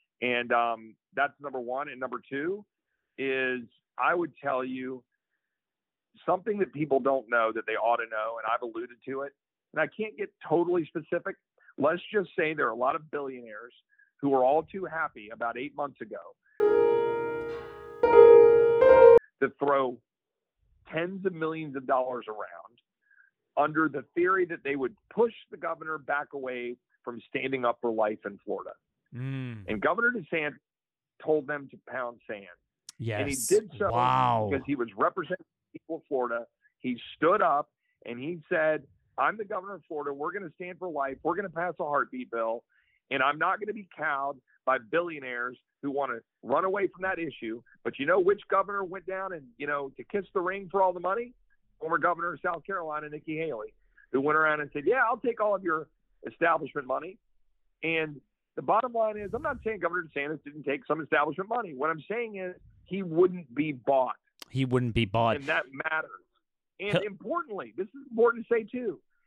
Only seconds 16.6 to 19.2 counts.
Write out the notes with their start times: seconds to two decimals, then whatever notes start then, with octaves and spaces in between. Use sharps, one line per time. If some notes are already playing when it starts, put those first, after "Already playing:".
Already playing: G#4 A#4
18.03 A#4
18.13 G#4
18.81 C5
18.89 A#4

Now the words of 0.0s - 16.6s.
And um, that's number one. And number two is I would tell you something that people don't know that they ought to know. And I've alluded to it. And I can't get totally specific. Let's just say there are a lot of billionaires who are all too happy about eight months ago